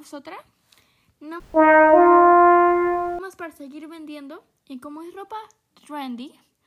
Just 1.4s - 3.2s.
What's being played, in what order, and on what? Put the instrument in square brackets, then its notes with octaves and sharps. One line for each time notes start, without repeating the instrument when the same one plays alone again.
[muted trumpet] D#4
F4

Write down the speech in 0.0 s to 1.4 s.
es otra, nada